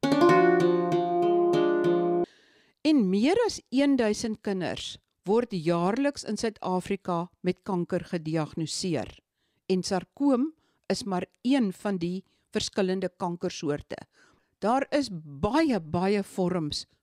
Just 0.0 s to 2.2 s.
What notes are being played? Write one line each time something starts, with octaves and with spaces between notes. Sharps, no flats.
C#4
D4
F4
F3 F#4
F3
F3
G#3
G#3 D4
F3